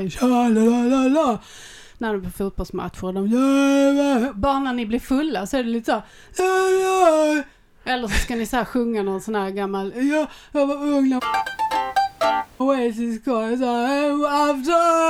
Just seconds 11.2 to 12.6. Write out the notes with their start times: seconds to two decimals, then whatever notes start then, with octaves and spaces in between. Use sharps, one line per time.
11.21 A#3 F4 A4 F5
11.34 G5
11.46 G5
11.59 A5
11.71 C4 E4 G4 A5
11.96 G5
12.21 A#3 D4 G4 E5